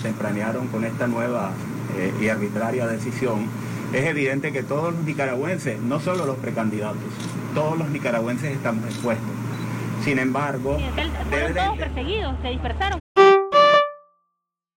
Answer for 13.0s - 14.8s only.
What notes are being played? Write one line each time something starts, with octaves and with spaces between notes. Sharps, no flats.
G4
D5